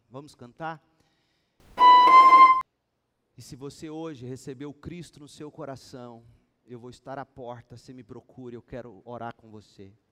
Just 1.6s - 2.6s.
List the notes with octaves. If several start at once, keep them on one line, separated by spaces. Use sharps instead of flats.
B5
C6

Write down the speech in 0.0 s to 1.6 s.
Vamos cantar?